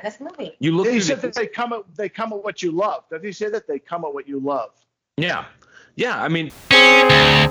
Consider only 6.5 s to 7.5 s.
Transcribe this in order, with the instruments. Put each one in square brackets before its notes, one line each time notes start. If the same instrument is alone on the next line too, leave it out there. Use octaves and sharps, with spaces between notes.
[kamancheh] C4 G#4 [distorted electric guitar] C#4
[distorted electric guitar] D2